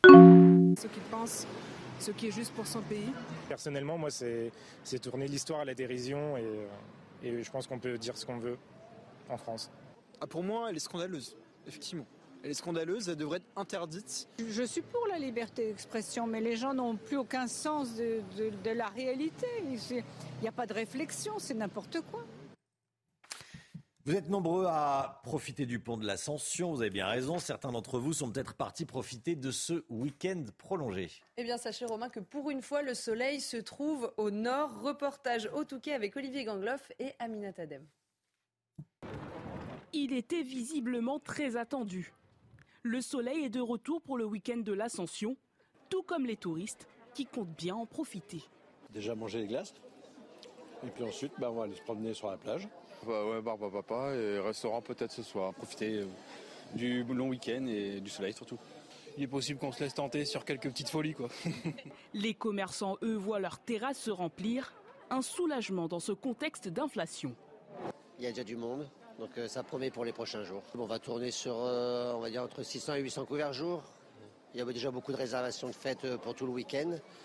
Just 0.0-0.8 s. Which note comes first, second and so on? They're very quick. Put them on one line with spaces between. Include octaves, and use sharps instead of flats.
F#4 C#4 F3